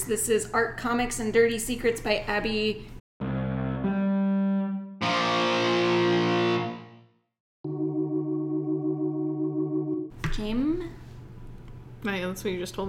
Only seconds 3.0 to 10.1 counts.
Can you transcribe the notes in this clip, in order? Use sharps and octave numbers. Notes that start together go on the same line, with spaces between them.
C2
G3
A#2 F3
D3 D#4 F#4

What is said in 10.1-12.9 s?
Jame. Right, that's what you just told